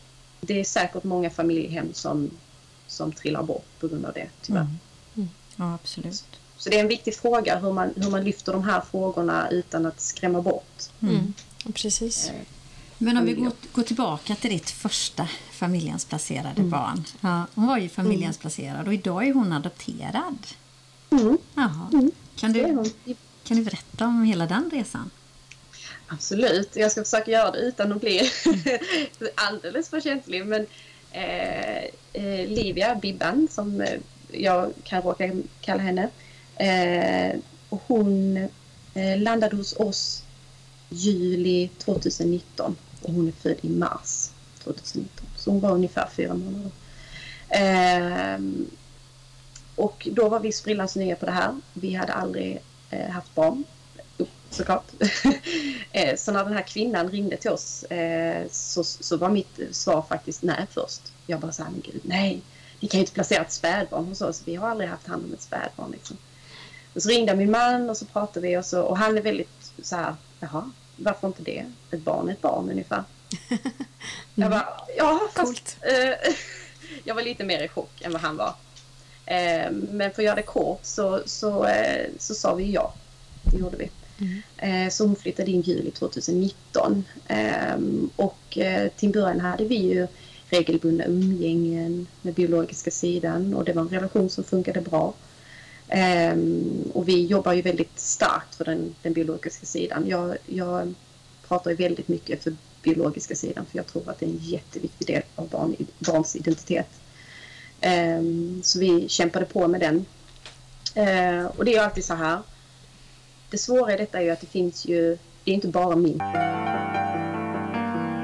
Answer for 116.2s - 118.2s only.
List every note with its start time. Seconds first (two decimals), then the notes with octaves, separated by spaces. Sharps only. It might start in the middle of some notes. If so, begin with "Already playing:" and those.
Already playing: G2 G5
116.34 E3 F5
116.40 F#5
116.54 A3
116.66 G5
116.74 G2
116.94 G2 G5
117.14 E3
117.34 A3
117.54 G2
117.74 A#3
117.94 E3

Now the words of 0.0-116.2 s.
det är säkert många familjehem som, som trillar bort på grund av det tyvärr. Mm. Ja, absolut. Så det är en viktig fråga hur man, hur man lyfter de här frågorna utan att skrämma bort. Mm. Precis. Men om vi går, går tillbaka till ditt första familjehemsplacerade Mm. barn. Ja, hon var ju familjehemsplacerad och idag är hon adopterad. Mm. Mm. Kan, du, kan du berätta om hela den resan? Absolut, jag ska försöka göra det utan att bli alldeles för känslig. Men eh, eh, Livia Bibban, som eh, jag kan råka kalla henne, eh, hon landade hos oss juli 2019 och hon är född i mars 2019. Så hon var ungefär fyra månader. Eh, och då var vi sprillans nya på det här. Vi hade aldrig eh, haft barn såklart. Eh, så när den här kvinnan ringde till oss eh, så, så var mitt svar faktiskt nej först. Jag bara sa, men gud nej, ni kan ju inte placera ett spädbarn hos oss. Vi har aldrig haft hand om ett spädbarn. Liksom. Och så ringde min man och så pratade vi och, så, och han är väldigt så här, jaha, varför inte det? Ett barn är ett barn ungefär. Jag bara, ja fast eh, jag var lite mer i chock än vad han var. Eh, men för att göra det kort så, så, eh, så sa vi ja. Det gjorde vi. Eh, Så hon flyttade in juli 2019. Ehm, Och eh, till början hade vi ju regelbundna umgängen med biologiska sidan och det var en relation som funkade bra. Ehm, och vi jobbar ju väldigt starkt för den, den biologiska sidan. Jag, jag pratar ju väldigt mycket för biologiska sidan för jag tror att det är en jätteviktig del av barn, barns identitet. Ehm, så vi kämpade på med den. Ehm, och det är alltid så här det svåra i detta är ju att det finns ju, det är inte bara min